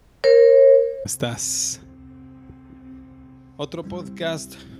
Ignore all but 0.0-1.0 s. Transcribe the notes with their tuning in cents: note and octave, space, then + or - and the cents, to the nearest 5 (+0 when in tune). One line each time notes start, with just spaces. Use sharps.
A#4 +0 C#5 -40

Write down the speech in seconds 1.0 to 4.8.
estás? Otro podcast